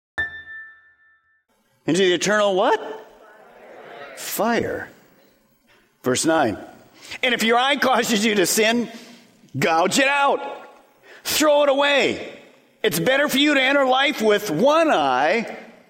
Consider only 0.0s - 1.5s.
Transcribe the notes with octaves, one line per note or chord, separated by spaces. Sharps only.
A6